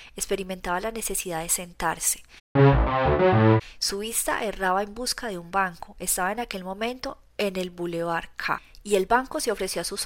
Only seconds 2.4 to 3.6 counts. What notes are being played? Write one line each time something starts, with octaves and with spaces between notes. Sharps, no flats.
C#3
A1
C3
D2
F#3
A2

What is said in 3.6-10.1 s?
Su vista erraba en busca de un banco. Estaba en aquel momento en el Boulevard K y el banco se ofreció a sus